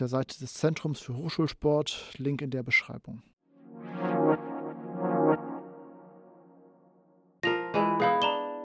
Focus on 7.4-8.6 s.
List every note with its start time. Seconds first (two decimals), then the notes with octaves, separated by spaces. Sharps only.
7.43 F3 A#4 A#6 F7
7.74 E3 G#3 E4
8.00 B3 D#4 E4 G#4 F5 B5
8.22 D4 A#5 E7 G7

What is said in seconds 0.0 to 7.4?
der Seite des Zentrums für Hochschulsport, Link in der Beschreibung.